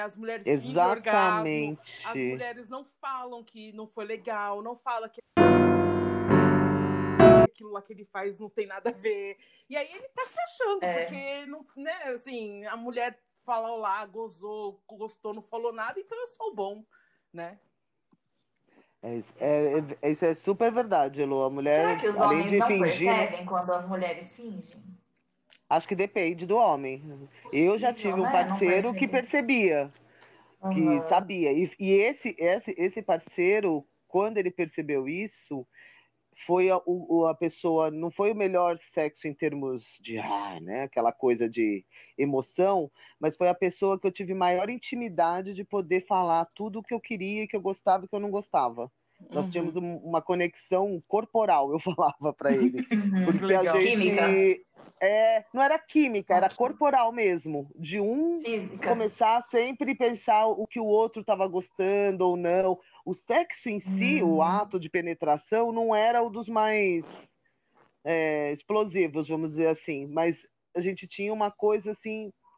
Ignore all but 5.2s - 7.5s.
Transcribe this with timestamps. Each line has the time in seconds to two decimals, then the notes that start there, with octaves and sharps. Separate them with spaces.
5.37 G1 G2 D#3 F#3 B3 F4
6.28 G1 G2 D3 F#3
7.19 C#2 B2 F#3 A3 E4 F#4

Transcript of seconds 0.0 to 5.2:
As mulheres fingem orgasmo, as mulheres não falam que não foi legal, não falam que